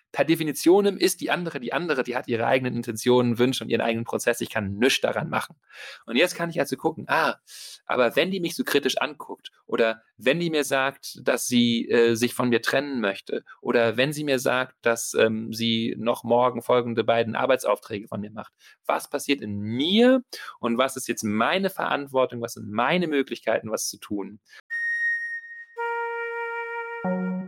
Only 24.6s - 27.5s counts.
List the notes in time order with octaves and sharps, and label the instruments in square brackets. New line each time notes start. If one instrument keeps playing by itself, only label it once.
[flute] A#6
A#4
[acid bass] F#3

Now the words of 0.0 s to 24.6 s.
per Definition ist die andere die andere, die hat ihre eigenen Intentionen, Wünsche und ihren eigenen Prozess. Ich kann nichts daran machen. Und jetzt kann ich also gucken, ah, aber wenn die mich so kritisch anguckt oder wenn die mir sagt, dass sie äh, sich von mir trennen möchte oder wenn sie mir sagt, dass ähm, sie noch morgen folgende beiden Arbeitsaufträge von mir macht, was passiert in mir und was ist jetzt meine Verantwortung, was sind meine Möglichkeiten, was zu tun?